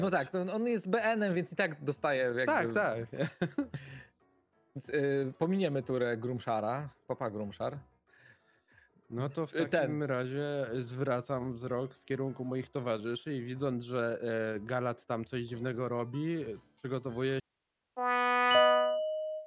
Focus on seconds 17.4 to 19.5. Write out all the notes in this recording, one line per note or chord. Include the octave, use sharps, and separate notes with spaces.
B3
D#5 F#7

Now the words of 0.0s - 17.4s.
No tak, to on jest BN-em, więc i tak dostaje jakby... tak, tak. Więc, y, pominiemy turę Grumszara, papa Grumszar. No to w Ten. takim razie zwracam wzrok w kierunku moich towarzyszy i widząc, że e, Galat tam coś dziwnego robi, e, przygotowuję